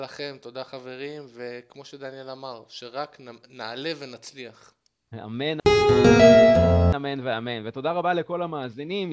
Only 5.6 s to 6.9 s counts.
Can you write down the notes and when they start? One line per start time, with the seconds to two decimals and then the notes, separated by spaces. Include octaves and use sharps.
5.66 G#4
5.89 B2
6.05 A#3
6.20 E5
6.55 F2